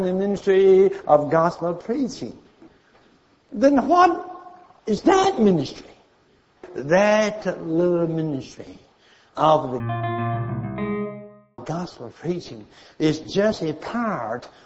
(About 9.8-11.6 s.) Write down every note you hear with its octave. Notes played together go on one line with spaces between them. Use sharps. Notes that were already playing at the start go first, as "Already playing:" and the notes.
Already playing: A#2
F4
F4
A#2
C2
C2
C2
G#3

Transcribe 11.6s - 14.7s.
gospel preaching is just a part